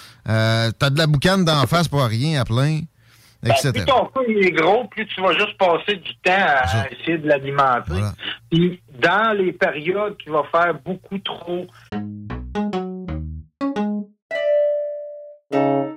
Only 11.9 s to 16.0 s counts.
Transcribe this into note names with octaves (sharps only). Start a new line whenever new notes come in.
G#2
B1
G#3
F#3
D#2
C#4
G#3
D5 E5
C#3 D#4 A4